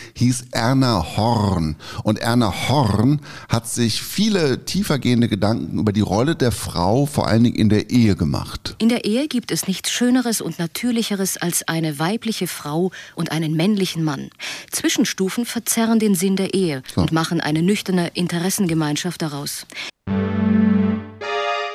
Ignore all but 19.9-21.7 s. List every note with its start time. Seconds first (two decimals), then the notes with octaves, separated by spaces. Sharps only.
20.07 G2 A3
21.21 G#4 D5 F5 A#5 D#6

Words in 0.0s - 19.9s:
hieß Erna Horn. Und Erna Horn hat sich viele tiefergehende Gedanken über die Rolle der Frau, vor allen Dingen in der Ehe gemacht. In der Ehe gibt es nichts Schöneres und Natürlicheres als eine weibliche Frau und einen männlichen Mann. Zwischenstufen verzerren den Sinn der Ehe und machen eine nüchterne Interessengemeinschaft daraus.